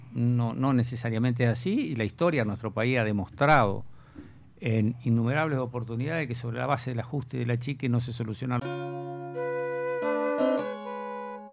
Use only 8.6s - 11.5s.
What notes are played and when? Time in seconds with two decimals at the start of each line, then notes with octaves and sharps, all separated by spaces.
8.61 C#3 F4
9.35 B4
10.02 A3 D4
10.38 C4 D#4
10.57 G#3 C#5
10.85 B4